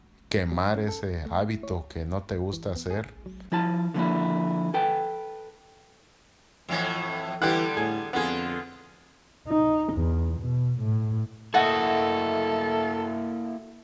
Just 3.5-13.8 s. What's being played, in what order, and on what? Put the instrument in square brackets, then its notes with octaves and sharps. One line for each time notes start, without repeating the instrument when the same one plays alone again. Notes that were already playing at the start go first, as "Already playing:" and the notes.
[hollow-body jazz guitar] F3 E4 A5
D3 F3 A#3 E4
A4 B4 G5
[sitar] F2 A2 E3
[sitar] D3 G3 B3 [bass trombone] E3 [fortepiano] G4 F#5
[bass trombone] A2 [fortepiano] G#4
[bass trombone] F2 [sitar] D3 F4 [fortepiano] B3 G#4
[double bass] D#4
E2
B2
A2
[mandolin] A3 F#4 D#5 [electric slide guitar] A#3 E4 [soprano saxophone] A4